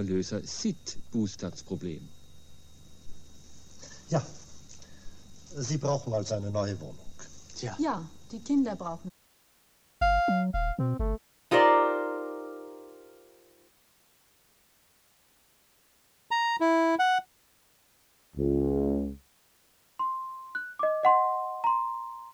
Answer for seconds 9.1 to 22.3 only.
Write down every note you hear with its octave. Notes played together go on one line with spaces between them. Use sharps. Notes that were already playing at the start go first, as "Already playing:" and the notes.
G1 F5
F#3
D#1 F5
B2 C4
G1 A3
D#4 F4 G4 A#4 C5 D5
A#5
E4
F#5
C#2
C6
F#6
D#5 D6
D#5 F#5 C6
A#5 C6